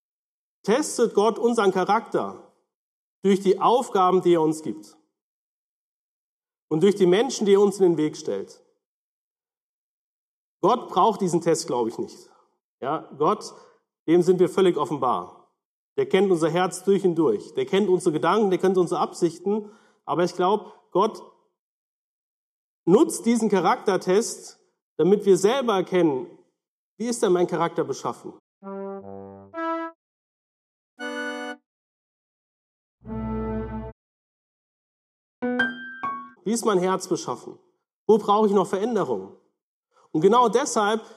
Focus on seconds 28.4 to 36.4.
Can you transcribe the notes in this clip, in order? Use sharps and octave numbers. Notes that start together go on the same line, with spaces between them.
G3
G2
E4
B3 D4 F#5 F#6
B1 A2 A3
B3
G6
C#6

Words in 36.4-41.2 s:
Wie ist mein Herz beschaffen? Wo brauche ich noch Veränderungen? Und genau deshalb